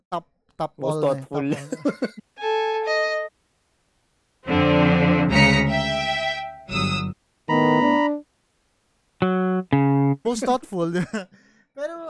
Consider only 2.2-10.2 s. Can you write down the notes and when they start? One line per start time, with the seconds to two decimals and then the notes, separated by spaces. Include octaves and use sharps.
2.38 A4 G#5
2.85 D#5
4.47 F2 D3 F3 C4
5.30 D2 C#3 G#3 A#5 B6 C#7
5.69 E5 G5
6.69 G1 F#3 D#6 E6
7.49 A2 D#3 A3 B3 A#5 B5
7.82 D4
9.22 F#3
9.73 C#3